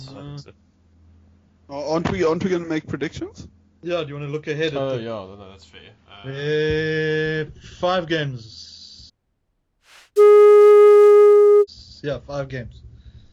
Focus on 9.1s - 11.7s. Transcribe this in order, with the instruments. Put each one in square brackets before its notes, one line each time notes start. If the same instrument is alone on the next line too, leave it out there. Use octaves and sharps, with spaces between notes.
[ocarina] G#4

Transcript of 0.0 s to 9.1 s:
I think so. Aren't we aren't we going to make predictions? Yeah. Do you want to look ahead at Oh the yeah, no, that's fair. Uh, Uh, five games.